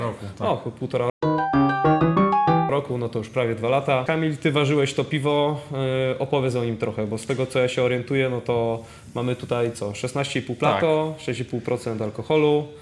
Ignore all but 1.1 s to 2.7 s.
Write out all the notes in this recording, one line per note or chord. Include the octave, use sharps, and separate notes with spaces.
D#3 B4
G5
C#3 G4
G5
D#3 C#5
E3 D#6
G3 C#6
G#5
E3 G4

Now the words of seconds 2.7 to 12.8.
roku, no to już prawie dwa lata. Kamil, ty ważyłeś to piwo, yy, opowiedz o nim trochę, bo z tego co ja się orientuję, no to mamy tutaj co, 16,5 plato, 6,5% alkoholu.